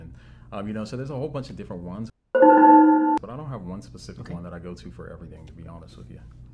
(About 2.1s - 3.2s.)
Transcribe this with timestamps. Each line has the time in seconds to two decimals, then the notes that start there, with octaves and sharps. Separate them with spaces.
2.35 C5
2.42 D#4
2.50 B4
2.58 D#4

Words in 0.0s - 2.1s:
and um, you know, so there's a whole bunch of different ones.